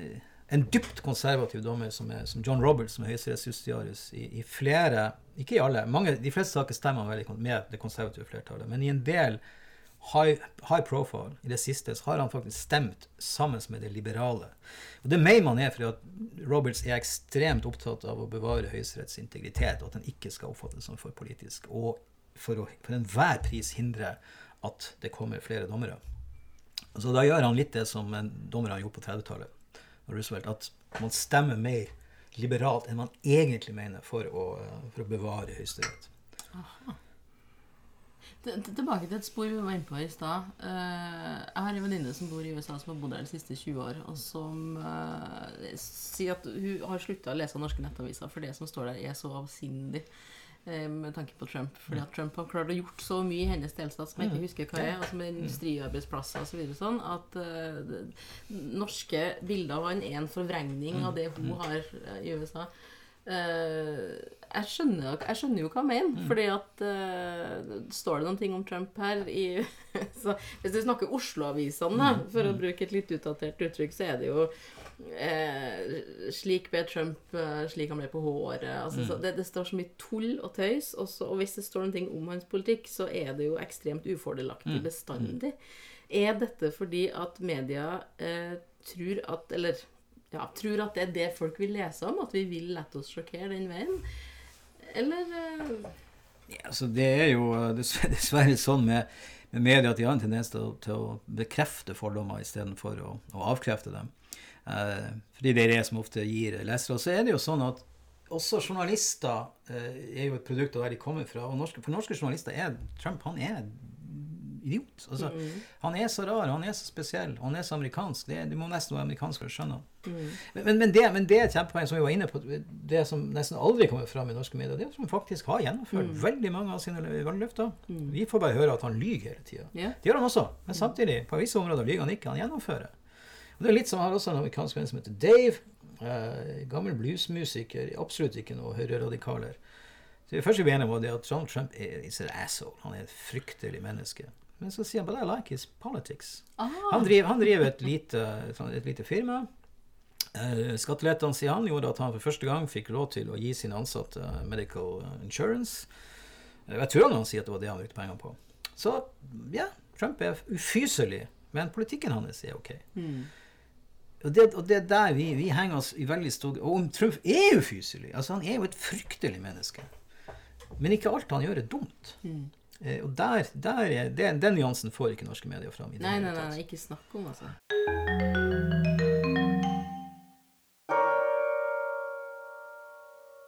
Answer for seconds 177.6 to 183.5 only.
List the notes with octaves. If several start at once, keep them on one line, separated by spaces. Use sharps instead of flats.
G#4
E2
F#3
C5
F#4
E3
E3
D#5
A#4
C4
F#3
G5
A#4 C#5 D5 G5